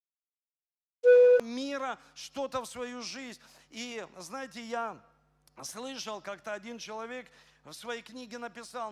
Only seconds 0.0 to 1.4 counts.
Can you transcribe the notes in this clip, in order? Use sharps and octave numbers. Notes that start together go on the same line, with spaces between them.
B4